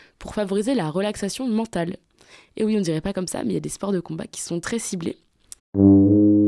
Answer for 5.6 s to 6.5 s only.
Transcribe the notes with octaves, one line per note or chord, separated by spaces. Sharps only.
G2
G#2